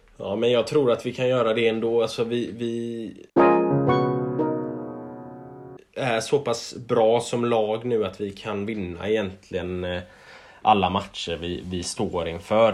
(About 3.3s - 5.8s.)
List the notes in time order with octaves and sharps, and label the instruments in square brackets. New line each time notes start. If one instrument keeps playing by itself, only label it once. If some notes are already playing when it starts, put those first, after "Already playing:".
[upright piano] F3 G#3 [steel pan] C#4 F4 A#4 D#5 G#5
[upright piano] C#3
[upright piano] B2 [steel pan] B4 F#5 C#6
[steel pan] D#4 A#4 D#5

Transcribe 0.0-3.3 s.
Ja, men jag tror att vi kan göra det ändå. Alltså, vi, vi